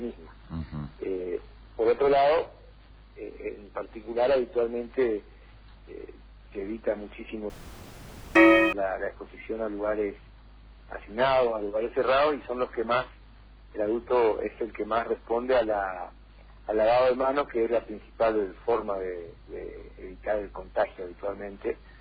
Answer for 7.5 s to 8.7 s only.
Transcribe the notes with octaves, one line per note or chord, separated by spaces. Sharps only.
F#3 E4 D#5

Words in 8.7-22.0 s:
la, la exposición a lugares hacinados, a lugares cerrados y son los que más, el adulto es el que más responde a la, al lavado de manos, que es la principal forma de, de evitar el contagio habitualmente,